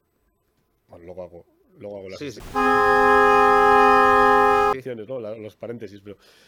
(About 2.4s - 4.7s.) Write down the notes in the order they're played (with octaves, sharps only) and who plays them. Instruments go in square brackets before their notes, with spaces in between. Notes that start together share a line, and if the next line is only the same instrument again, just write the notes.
[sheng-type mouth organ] C4 G#4